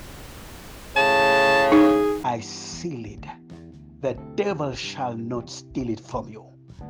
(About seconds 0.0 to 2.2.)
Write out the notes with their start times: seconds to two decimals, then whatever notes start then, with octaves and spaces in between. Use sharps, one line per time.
0.96 A2 C#3 A5
1.72 D#4 G#4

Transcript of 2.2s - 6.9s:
I seal it. The devil shall not steal it from you.